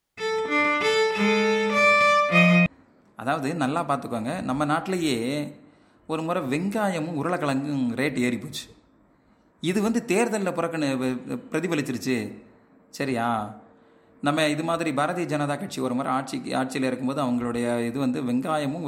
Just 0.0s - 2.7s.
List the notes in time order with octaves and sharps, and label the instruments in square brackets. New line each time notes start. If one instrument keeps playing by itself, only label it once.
[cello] A4
D4
A4
G#3 A4
D5
F3 D#5